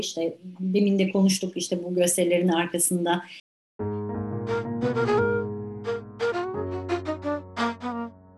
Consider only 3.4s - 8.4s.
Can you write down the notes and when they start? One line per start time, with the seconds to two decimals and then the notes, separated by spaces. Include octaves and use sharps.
3.79 G#2 G#3
4.09 A#3
4.14 G#2 G#3
4.31 A#2 A#3
4.48 A#4
4.65 A#2 A#3
4.82 B2 B3 B4
4.95 A#4
5.00 A#2 A#3
5.06 G#4
5.17 G#2 G#3 A#4
5.85 A#4
6.20 A#4
6.33 F4
6.44 F#4
6.54 F#2 F#3 G#4
6.72 F#4
6.89 F4
7.06 D#4
7.23 D4
7.58 A#3
7.81 B3
7.92 A#3